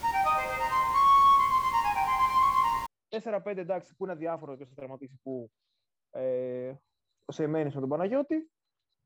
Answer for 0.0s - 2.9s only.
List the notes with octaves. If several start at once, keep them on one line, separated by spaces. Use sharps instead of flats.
A#5
G5
D#5
C5
C5
A#5
C6
C#6
C6
C6
C6
A#5
G#5
G5
C6
C6
C6
C#6
C6
A#5